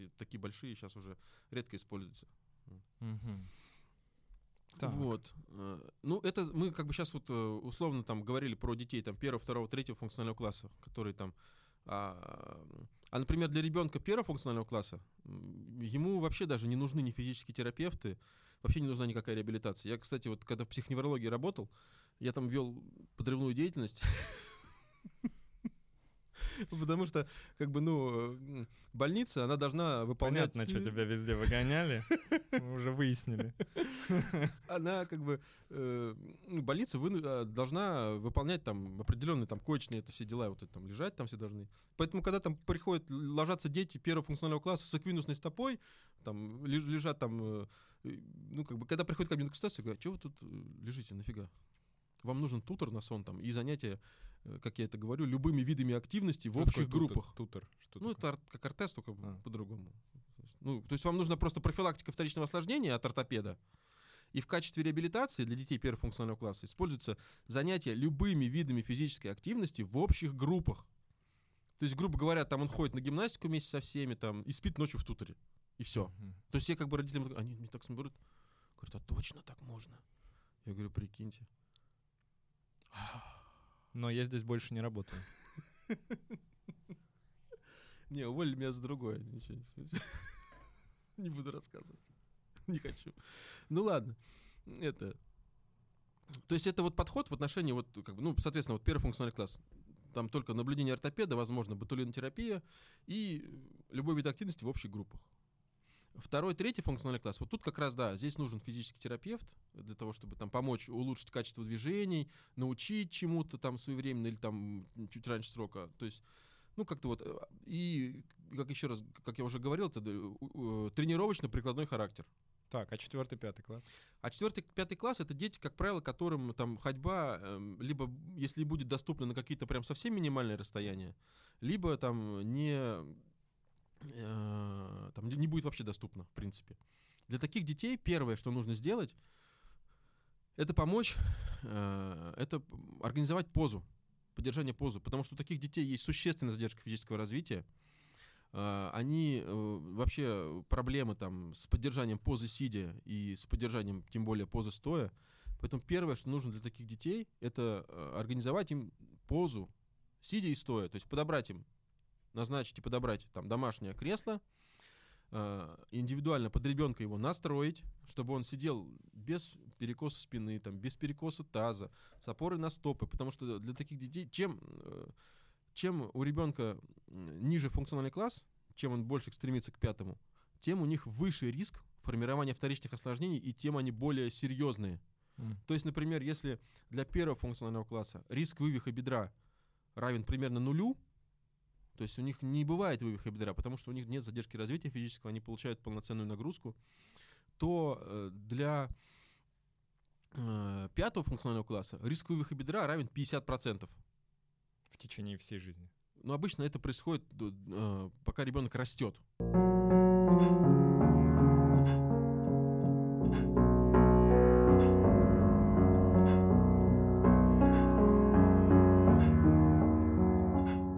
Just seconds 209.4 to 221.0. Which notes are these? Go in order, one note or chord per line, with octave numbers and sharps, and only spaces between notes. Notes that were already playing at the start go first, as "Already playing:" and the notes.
Already playing: A#1 A#3
F#3
F#3
F3
C#3
D#2
C#3
C#3
A#3
C#3
C#3
B1
B1
B1
B3
F#2
G#1
G#1
F#2
F#3
B1
B2
B1
C#4
G#3
F#2
F#2
D#2
D#3
D#2
F#3
C#4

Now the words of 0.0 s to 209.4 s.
И такие большие сейчас уже редко используются. Угу. Так. Вот. Э, ну, это мы как бы сейчас вот э, условно там говорили про детей там первого, второго, третьего функционального класса, которые там а, а, например, для ребенка первого функционального класса ему вообще даже не нужны ни физические терапевты, вообще не нужна никакая реабилитация. Я, кстати, вот когда в психоневрологии работал, я там вел подрывную деятельность. Потому что, как бы, ну, больница, она должна выполнять... Понятно, что тебя везде выгоняли. Мы уже выяснили. Она, как бы, э, ну, больница э, должна выполнять там определенные там коечные это все дела, вот это там лежать там все должны. Поэтому, когда там приходят, ложатся дети первого функционального класса с эквинусной стопой, там лежат там, э, ну, как бы, когда приходит ко мне на консультацию, говорят, что вы тут лежите, нафига? Вам нужен тутор на сон там и занятия, э, как я это говорю, любыми видами активности в что общих группах. Тутор? Что ну, такое? это как артест, только а. по-другому. Ну, то есть вам нужна просто профилактика вторичного осложнения от ортопеда. И в качестве реабилитации для детей первого функционального класса используются занятия любыми видами физической активности в общих группах. То есть, грубо говоря, там он ходит на гимнастику вместе со всеми, там, и спит ночью в туторе. И все. Uh-huh. То есть я как бы родителям, они мне так смотрят, говорят, а точно так можно? Я говорю, прикиньте. Но я здесь больше не работаю. Не, уволили меня за другое. Ничего, не буду рассказывать. Не хочу. Ну ладно. Это... То есть это вот подход в отношении, вот, как бы, ну, соответственно, вот первый функциональный класс. Там только наблюдение ортопеда, возможно, ботулинотерапия и любой вид активности в общих группах. Второй, третий функциональный класс. Вот тут как раз, да, здесь нужен физический терапевт для того, чтобы там помочь улучшить качество движений, научить чему-то там своевременно или там чуть раньше срока. То есть ну, как-то вот, э, и, как еще раз, как я уже говорил, это э, тренировочно-прикладной характер. Так, а четвертый, пятый класс? А четвертый, пятый класс это дети, как правило, которым там ходьба, э, либо если будет доступна на какие-то прям совсем минимальные расстояния, либо там не э, там не будет вообще доступно, в принципе. Для таких детей первое, что нужно сделать, это помочь, э, это организовать позу, поддержание позы, потому что у таких детей есть существенная задержка физического развития. Э, они э, вообще проблемы там с поддержанием позы сидя и с поддержанием, тем более, позы стоя. Поэтому первое, что нужно для таких детей, это э, организовать им позу сидя и стоя, то есть подобрать им назначить и подобрать там домашнее кресло, э, индивидуально под ребенка его настроить, чтобы он сидел без перекоса спины, там, без перекоса таза, с опорой на стопы, потому что для таких детей, чем, э, чем у ребенка ниже функциональный класс, чем он больше стремится к пятому, тем у них выше риск формирования вторичных осложнений, и тем они более серьезные. Mm. То есть, например, если для первого функционального класса риск вывиха бедра равен примерно нулю, то есть у них не бывает вывиха бедра, потому что у них нет задержки развития физического, они получают полноценную нагрузку, то э, для э, пятого функционального класса риск вывиха бедра равен 50%. В течение всей жизни. Но обычно это происходит, э, пока ребенок растет.